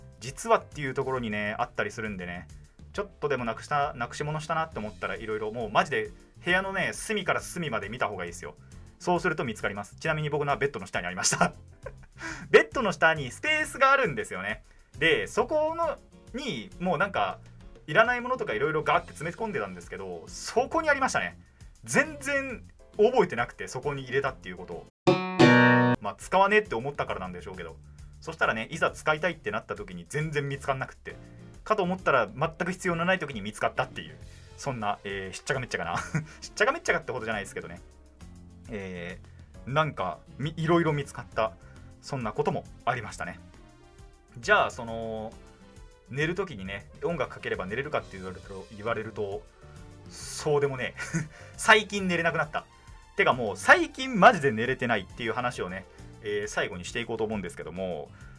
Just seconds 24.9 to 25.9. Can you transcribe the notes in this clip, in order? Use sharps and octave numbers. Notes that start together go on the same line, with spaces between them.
F#3
B2 F#4 A#4 D5